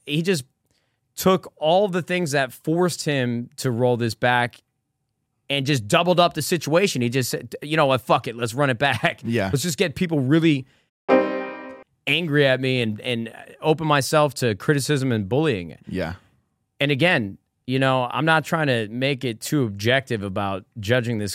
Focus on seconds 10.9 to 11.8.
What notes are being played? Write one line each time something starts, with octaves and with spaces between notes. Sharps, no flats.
G3 C4 D#4